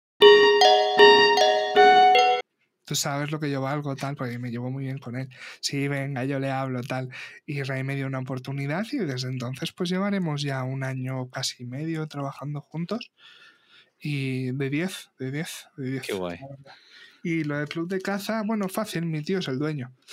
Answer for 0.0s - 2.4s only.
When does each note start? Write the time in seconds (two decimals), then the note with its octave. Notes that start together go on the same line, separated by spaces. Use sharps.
0.22 G#4 A#5
0.61 D#5 F#5
0.99 G#4 A#5
1.37 D#5 F#5
1.76 G#4 F#5
2.15 B4 F#5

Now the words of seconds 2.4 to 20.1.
tú sabes lo que yo valgo, tal, porque me llevo muy bien con él. Sí, venga, yo le hablo, tal. Y Ray me dio una oportunidad y desde entonces pues llevaremos ya un año casi medio trabajando juntos. Y de 10, de 10, de 10. Qué guay. Y lo del club de caza, bueno, fácil, mi tío es el dueño.